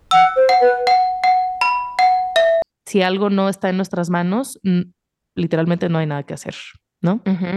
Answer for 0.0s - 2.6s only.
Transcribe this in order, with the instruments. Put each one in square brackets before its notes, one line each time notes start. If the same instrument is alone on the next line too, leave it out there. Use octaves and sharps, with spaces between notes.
[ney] F#5 [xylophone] E6
[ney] C5
[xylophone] F#5
[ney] B4
[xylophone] F#5
F#5
B5
F#5
E5